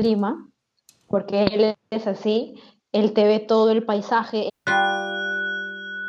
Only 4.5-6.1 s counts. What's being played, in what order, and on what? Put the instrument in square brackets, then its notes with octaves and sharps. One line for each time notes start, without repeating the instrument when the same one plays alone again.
[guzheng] G3 F4 [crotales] F#6